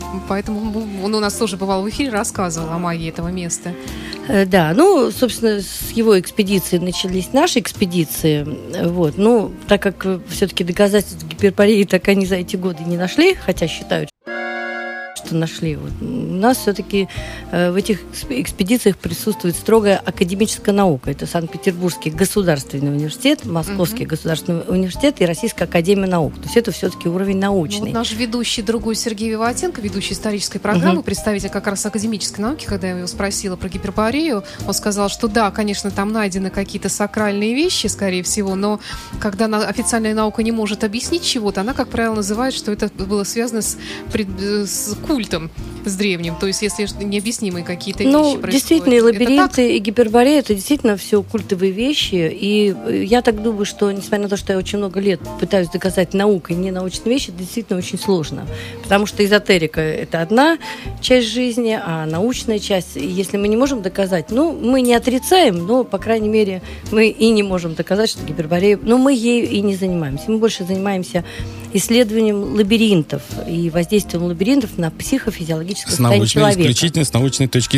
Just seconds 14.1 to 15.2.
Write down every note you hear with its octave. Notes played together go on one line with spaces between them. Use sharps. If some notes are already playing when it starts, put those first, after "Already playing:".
A#3 F4 C#5 D5 F5 F#5 G#6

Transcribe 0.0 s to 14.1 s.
И поэтому он у нас тоже бывал в эфире, рассказывал о магии этого места. Э, Да, ну, собственно, с его экспедиции начались наши экспедиции. Э, Вот. Ну, так как все-таки доказательств гипербореи так они за эти годы не нашли, хотя считают,